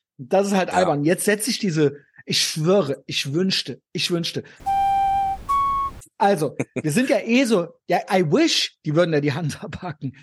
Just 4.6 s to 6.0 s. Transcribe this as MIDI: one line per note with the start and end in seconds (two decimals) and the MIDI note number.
4.66 5.33 79
5.49 5.87 85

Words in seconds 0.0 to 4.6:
Das ist halt ja. albern. Jetzt setze ich diese ich schwöre, ich wünschte, ich wünschte.